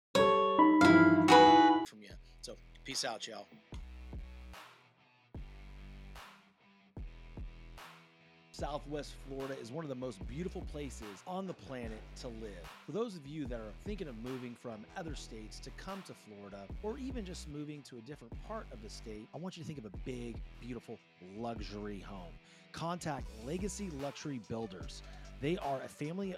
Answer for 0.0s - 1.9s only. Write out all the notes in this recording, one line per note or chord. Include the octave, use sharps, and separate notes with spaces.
G3 A4 C#5
D#4 B5
G2 E3 F3 E4 F5
F#4 G#4 B4
E4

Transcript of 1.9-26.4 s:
from you. So, peace out, y'all. Southwest Florida is one of the most beautiful places on the planet to live. For those of you that are thinking of moving from other states to come to Florida, or even just moving to a different part of the state, I want you to think of a big, beautiful luxury home. Contact Legacy Luxury Builders. They are a family